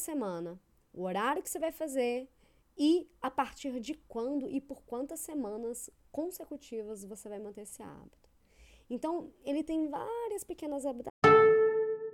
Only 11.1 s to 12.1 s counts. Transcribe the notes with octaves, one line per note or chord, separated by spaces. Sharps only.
A4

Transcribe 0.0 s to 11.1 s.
semana, o horário que você vai fazer e a partir de quando e por quantas semanas consecutivas você vai manter esse hábito. Então, ele tem várias pequenas